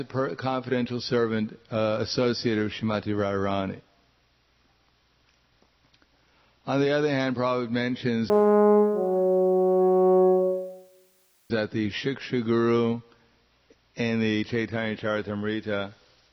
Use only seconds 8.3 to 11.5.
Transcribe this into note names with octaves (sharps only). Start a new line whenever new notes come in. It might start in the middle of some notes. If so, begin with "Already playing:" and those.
Already playing: G#3
F#3